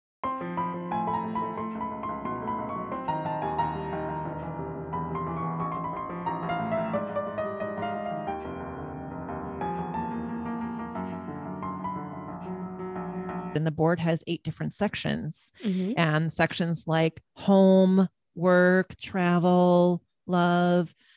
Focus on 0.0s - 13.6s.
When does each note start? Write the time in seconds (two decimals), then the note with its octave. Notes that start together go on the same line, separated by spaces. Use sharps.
0.24 C4 C6
0.41 F3
0.57 F3 B5
0.74 F3
0.91 A2 G#5
1.07 A3 B5
1.13 A#5
1.24 A3
1.35 B5
1.42 A3
1.57 A3 C6
1.75 C#2
1.81 B5
1.91 C#2
2.03 C6
2.09 C#2
2.25 B2 C6
2.42 A3
2.47 B5
2.58 C#2
2.69 C#6
2.76 F#3
2.91 C4 C6
3.08 D#3 A#5
3.25 D#3 A5
3.42 D#2 G#5
3.58 D#2 A#5
3.75 G3
3.93 D#3
4.09 D#3
4.25 E1
4.43 E3
4.59 C3
4.75 C3
4.93 E2 B5
5.10 C3
5.15 C6
5.26 E3
5.37 C#6
5.43 E2
5.60 A1 C#6
5.72 A1 C6
5.84 B5
5.93 A1 C6
6.09 F3
6.26 A1 A#5
6.43 A1
6.49 F5
6.59 A2
6.72 E5
6.77 A2
6.93 G#2 D5
7.10 G#2
7.16 D5
7.27 G#2
7.38 D#5
7.44 G3
7.60 G#2 D#5
7.78 G#2 F5
7.94 G#2
8.06 F5
8.11 D#3
8.27 D#2 G5
8.44 F1
8.60 D#2
8.77 D3
8.94 F1
9.11 F1
9.28 D#2
9.44 G3
9.61 F3 G#5
9.78 E2
9.94 A#3 A5
10.11 A#3
10.29 A#3
10.45 A#3
10.61 A#3
10.79 A#3
10.95 F#2
11.12 F#2
11.28 D3
11.45 F#2
11.63 F#2 C6
11.79 F#2 B5
11.96 D3
12.13 F#2
12.28 A#1
12.46 F#3
12.62 F#3
12.79 F#3
12.96 A#1
13.13 F#3
13.29 A#1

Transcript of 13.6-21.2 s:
And the board has eight different sections mm-hmm. and sections like home, work, travel, love,